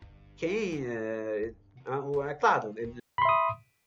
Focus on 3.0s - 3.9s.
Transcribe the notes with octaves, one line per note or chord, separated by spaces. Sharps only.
E5 B5 C6 D#6